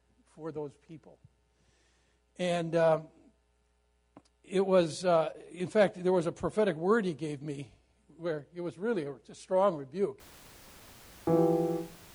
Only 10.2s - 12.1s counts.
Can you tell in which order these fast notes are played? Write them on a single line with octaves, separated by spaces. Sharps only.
E3 F3 G4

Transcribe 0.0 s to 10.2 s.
for those people. And um, it was, uh, in fact, there was a prophetic word he gave me where it was really a, a strong rebuke.